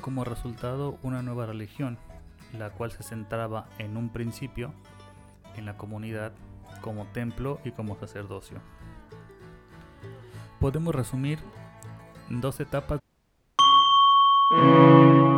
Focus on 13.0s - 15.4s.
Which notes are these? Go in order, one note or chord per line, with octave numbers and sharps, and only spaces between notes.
C#6 G7
C#3 E3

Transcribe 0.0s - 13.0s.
como resultado una nueva religión, la cual se centraba en un principio en la comunidad como templo y como sacerdocio. Podemos resumir dos etapas